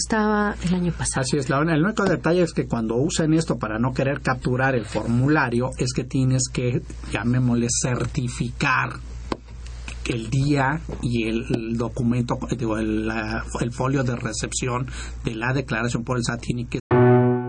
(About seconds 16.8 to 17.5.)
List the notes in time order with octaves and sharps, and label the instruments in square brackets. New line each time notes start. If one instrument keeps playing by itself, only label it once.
[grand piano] B2